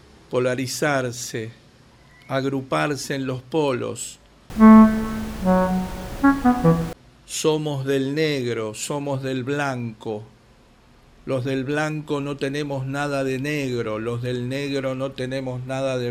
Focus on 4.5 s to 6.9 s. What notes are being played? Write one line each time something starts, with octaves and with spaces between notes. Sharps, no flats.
A3
F#3
C#4
B3
E3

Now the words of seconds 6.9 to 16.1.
Somos del negro, somos del blanco, los del blanco no tenemos nada de negro, los del negro no tenemos nada de